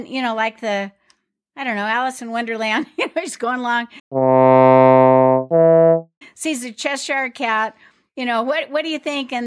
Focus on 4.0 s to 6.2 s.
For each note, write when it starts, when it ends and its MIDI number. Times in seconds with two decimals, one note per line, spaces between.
4.14 5.39 48
5.52 5.93 52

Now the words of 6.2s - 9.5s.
sees the Cheshire cat. You know what what do you think? And